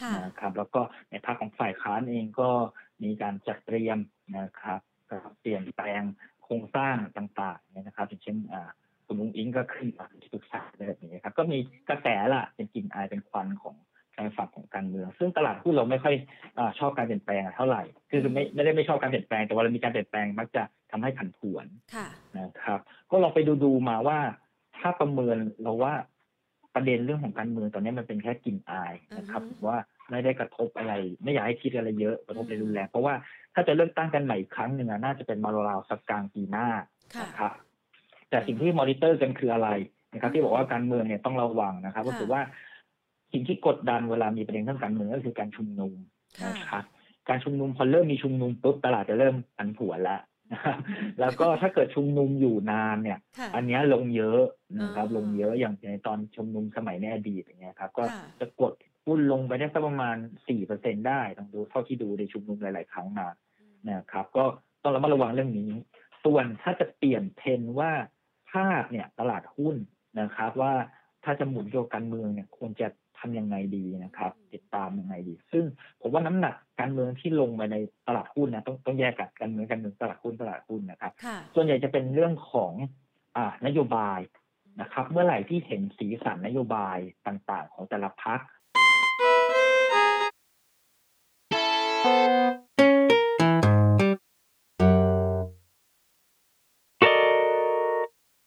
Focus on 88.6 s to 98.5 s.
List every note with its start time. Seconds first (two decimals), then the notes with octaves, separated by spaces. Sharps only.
88.75 C6
89.19 B4 E5
89.53 C5
89.89 G#4 A#5
91.52 C#4 E4 A4
92.04 B3 C5
92.79 C#4
93.10 A#4
93.40 E3
93.63 G#2
93.99 G3
94.79 F#2 G4 C#5 F#5
97.02 F#4 A4 A#4 C5 D5 D#5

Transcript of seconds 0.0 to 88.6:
นะครับแล้วก็ในภาคของฝ่ายค้านเองก็มีการจัดเตรียมนะครับเปลี่ยนแปลงโครงสร้างต่างๆนะครับอย่างเช่นคุณลุงอิงก็ขึ้นมาที่ปรึกษาแบบนี้ครับก็มีกระแสละเป็นกลิ่นอายเป็นควันของในฝั่งของการเมือง ซึ่งตลาดหุ้นเราไม่ค่อยอชอบการเปลี่ยนแปลงเท่าไหร่ คือไม่ไม่ได้ไม่ชอบการเปลี่ยนแปลง แต่ว่าเรามีการเปลี่ยนแปลงมักจะทำให้ผันผวนนะครับ ก็ลองไปดูดูมาว่าถ้าประเมินเราว่าประเด็นเรื่องของการเมืองตอนนี้มันเป็นแค่กลิ่นอายนะครับว่าไม่ได้กระทบอะไรไม่อยากให้คิดอะไรเยอะกระทบในรุนแรงเพราะว่าถ้าจะเลือกตั้งกันใหม่อีกครั้งหนึ่งน่าจะเป็นมาราวสักกลางปีหน้านะครับแต่สิ่งที่มอนิเตอร์กันคืออะไรนะครับที่บอกว่าการเมืองเนี่ยต้องระวังนะครับ ก็คือว่าสิ่งที่กดดันเวลามีประเด็นทางการเมืองก็คือการชุมนุมนะครับการชุมนุมพอเริ่มมีชุมนุมปุ๊บตลาดจะเริ่มผันผวนแล้วแล้วก็ถ้าเกิดชุมนุมอยู่นานเนี่ยอันนี้ลงเยอะนะครับ ลงเยอะอย่างในตอนชุมนุมสมัยในอดีตอย่างเงี้ยครับ ก็จะกดหุ้นลงไปได้สักประมาณสี่เปอร์เซ็นได้ต้องดูเท่าที่ดูในชุมนุมหลาย ๆ ครั้งมานะครับ ก็ต้องระมัดระวังเรื่องนี้ส่วนถ้าจะเปลี่ยนเทรนว่าภาพเนี่ยตลาดหุ้นนะครับ ว่าถ้าจะหมุนเกี่ยวกับการเมืองเนี่ยควรจะทำยังไงดีนะครับ ติดตามยังไงดี ซึ่งผมว่าน้ำหนักการเมืองที่ลงไปในตลาดหุ้นนะต้องต้องแยกกันการเมืองการเมืองตลาดหุ้นตลาดหุ้นนะครับส่วนใหญ่จะเป็นเรื่องของอ่านโยบายนะครับ เมื่อไหร่ที่เห็นสีสันนโยบายต่างๆ ของแต่ละพัก